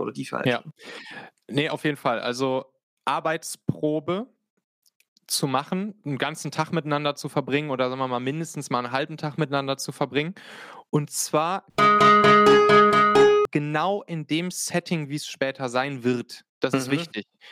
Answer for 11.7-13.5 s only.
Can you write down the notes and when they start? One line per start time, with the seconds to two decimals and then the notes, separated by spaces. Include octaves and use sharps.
11.78 G#3
12.01 G#3
12.24 G#3
12.46 G#4
12.69 G#3
12.93 G#3
13.15 G#4